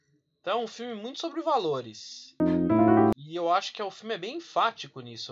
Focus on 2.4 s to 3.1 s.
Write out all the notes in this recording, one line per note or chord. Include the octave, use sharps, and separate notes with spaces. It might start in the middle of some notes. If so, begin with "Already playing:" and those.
Already playing: F2 D#4
A2 E4
F4
F#4
G4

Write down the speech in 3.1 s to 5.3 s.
E eu acho que o filme é bem enfático nisso.